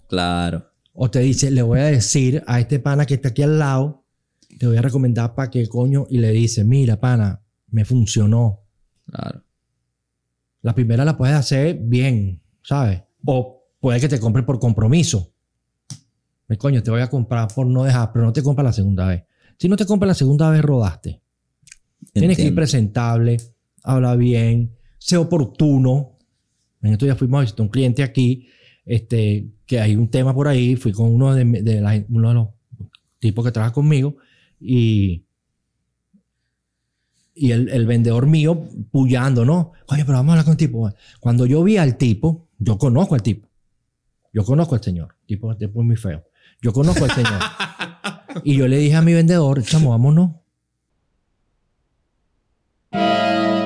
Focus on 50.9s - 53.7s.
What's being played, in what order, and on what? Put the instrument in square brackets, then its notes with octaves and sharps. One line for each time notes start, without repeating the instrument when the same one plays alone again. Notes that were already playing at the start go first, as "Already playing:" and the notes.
[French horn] A2 [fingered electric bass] G3 [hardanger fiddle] E4 D#5 [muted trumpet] F5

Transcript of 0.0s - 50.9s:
Claro. O te dice, le voy a decir a este pana que está aquí al lado, te voy a recomendar para que coño, y le dice, mira, pana, me funcionó. Claro. La primera la puedes hacer bien, ¿sabes? O puede que te compre por compromiso. Me coño, te voy a comprar por no dejar, pero no te compra la segunda vez. Si no te compra la segunda vez, rodaste. Tienes que ir presentable, habla bien, sé oportuno. En esto ya fuimos a visitar un cliente aquí, este, que hay un tema por ahí. Fui con uno de, de la- uno de los tipos que trabaja conmigo y, y el, el vendedor mío puyando, ¿no? Oye, pero vamos a hablar con el tipo. Cuando yo vi al tipo, yo conozco al tipo. Yo conozco al señor. El tipo, el tipo es muy feo. Yo conozco al señor. y yo le dije a mi vendedor, chamo, vámonos.